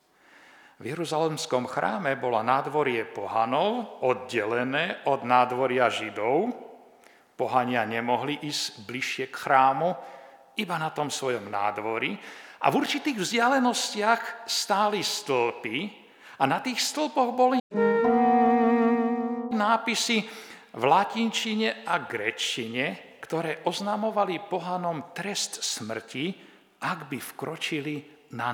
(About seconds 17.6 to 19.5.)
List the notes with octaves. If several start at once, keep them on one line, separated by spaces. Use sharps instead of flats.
G#3 A#4
A#3 B3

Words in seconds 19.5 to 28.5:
nápisy v latinčine a grečine, ktoré oznamovali pohanom trest smrti, ak by vkročili na